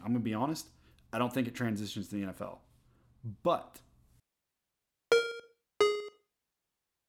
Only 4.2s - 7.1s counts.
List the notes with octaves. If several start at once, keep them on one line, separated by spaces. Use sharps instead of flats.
A#4
G#4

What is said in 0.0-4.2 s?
I'm going to be honest. I don't think it transitions to the NFL. But,